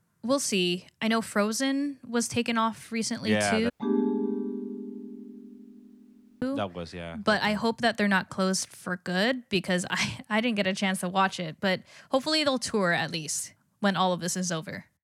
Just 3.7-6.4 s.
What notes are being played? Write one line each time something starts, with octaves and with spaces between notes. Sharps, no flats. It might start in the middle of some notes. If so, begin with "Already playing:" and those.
G#3 A3 B3 D4 G4 G#4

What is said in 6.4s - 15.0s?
that, that was yeah. but I hope that they're not closed for good because I, I didn't get a chance to watch it. But hopefully they'll tour at least when all of this is over.